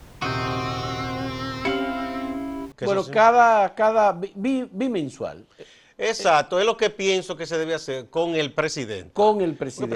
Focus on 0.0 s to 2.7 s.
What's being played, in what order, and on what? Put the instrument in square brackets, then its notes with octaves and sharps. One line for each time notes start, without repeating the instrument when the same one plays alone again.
[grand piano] D#1 C3 [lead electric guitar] C4 [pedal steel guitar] F#4 D#5 G6
[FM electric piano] C#4 G4 [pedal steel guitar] E4 F5 F6 [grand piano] C#7 F#7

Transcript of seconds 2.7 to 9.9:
bueno, cada, cada bimensual. Exacto, es lo que pienso que se debe hacer con el presidente. Con el presidente.